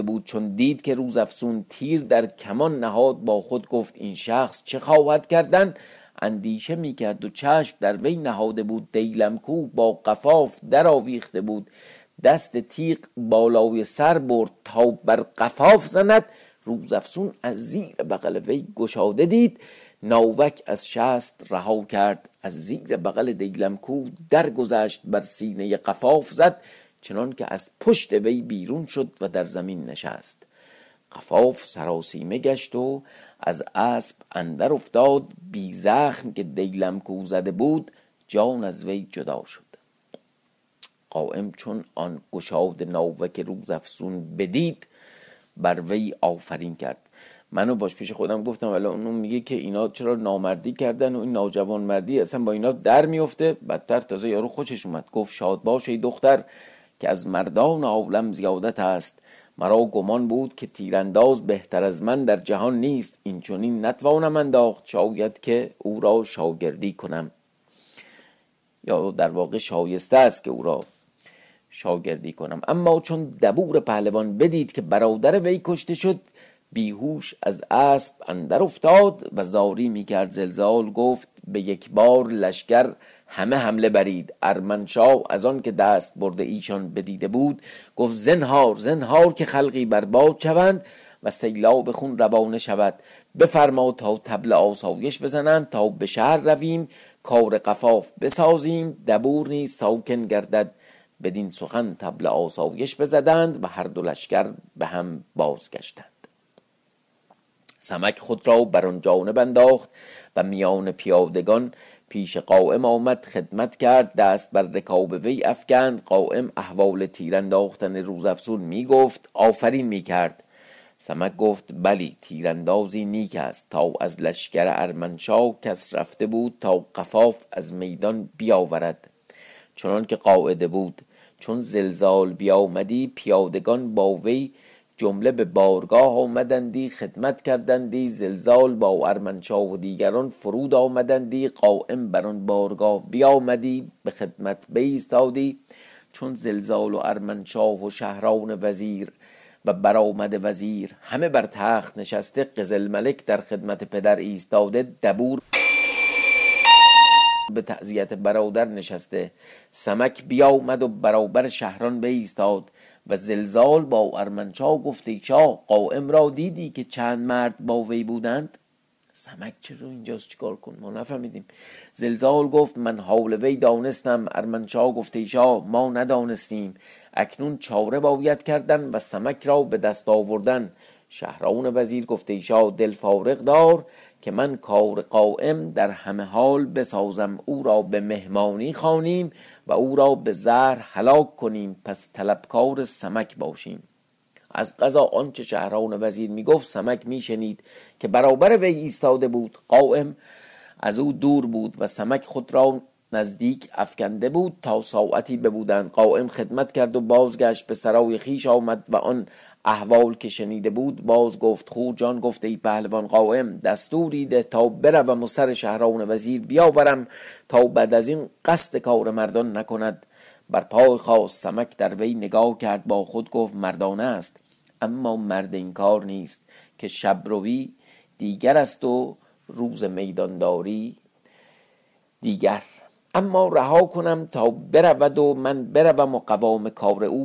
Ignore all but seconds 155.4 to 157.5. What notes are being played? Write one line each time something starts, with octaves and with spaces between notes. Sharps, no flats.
D7
A#5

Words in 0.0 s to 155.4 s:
بود چون دید که روز افسون تیر در کمان نهاد با خود گفت این شخص چه خواهد کردن؟ اندیشه می کرد و چشم در وی نهاده بود. دیلمکو با قفاف در آویخته بود. دست تیغ بالای سر برد تا بر قفاف زند. روز افسون از زیر بغل وی گشاده دید. ناوک از شست رها کرد. از زیر بغل دیلمکو درگذشت بر سینه قفاف زد. چنان که از پشت وی بیرون شد و در زمین نشست. قفاف سراسیمه گشت و از اسب اندر افتاد بی زخم که دیلم زده بود جان از وی جدا شد. قائم چون آن گشاد ناوک روز افسون بدید بر وی آفرین کرد. منو باش پیش خودم گفتم ولی اونو میگه که اینا چرا نامردی کردن و این ناجوان مردی اصلا با اینا در میفته بدتر تازه یارو خوشش اومد. گفت شاد باش ای دختر. که از مردان عالم زیادت است. مرا گمان بود که تیرانداز بهتر از من در جهان نیست. این چونین نتوانم انداخت. شاید که او را شاگردی کنم. یا در واقع شایسته است که او را شاگردی کنم. اما چون دبور پهلوان بدید که برادر وی کشته شد بیهوش از اسب اندر افتاد و زاری می‌کرد زلزال گفت به یک بار لشکر همه حمله برید. ارمنشاه از آن که دست برده ایشان بدیده بود گفت زنهار زنهار که خلقی بر باد شوند و سیلاب خون روانه شود. بفرما تا تبل آسایش بزنند تا به شهر رویم. کار قفاف بسازیم دبور نیز ساکن گردد. بدین سخن تبل آسایش بزدند و هر دو لشکر به هم بازگشتند. سمک خود را بر آن جانب انداخت و میان پیادگان پیش قائم آمد خدمت کرد دست بر رکاب وی افکند. قائم احوال تیر انداختن روزافزون می گفت آفرین می کرد سمک گفت بلی تیراندازی نیک است. تا از لشکر ارمنشاه کس رفته بود تا قفاف از میدان بیاورد. چنان که قاعده بود چون زلزال بیامدی پیادگان با وی جمله به بارگاه آمدندی خدمت کردندی زلزال با ارمنشاه و دیگران فرود آمدندی قائم بر آن بارگاه بیامدی به خدمت بایستادی چون زلزال و ارمنشاه و شهران وزیر و برآمد وزیر همه بر تخت نشسته قزل ملک در خدمت پدر ایستاده دبور